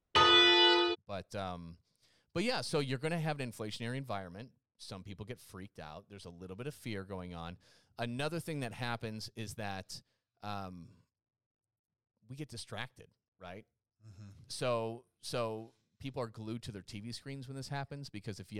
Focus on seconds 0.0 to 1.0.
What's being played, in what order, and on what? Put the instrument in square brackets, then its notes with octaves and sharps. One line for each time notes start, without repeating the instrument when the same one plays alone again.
[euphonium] F4 [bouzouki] A4 [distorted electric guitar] B4 [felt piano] D#6